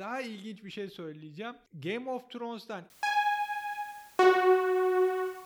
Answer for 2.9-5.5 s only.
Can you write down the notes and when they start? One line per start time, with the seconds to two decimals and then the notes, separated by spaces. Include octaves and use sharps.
3.03 G#5
4.19 F#4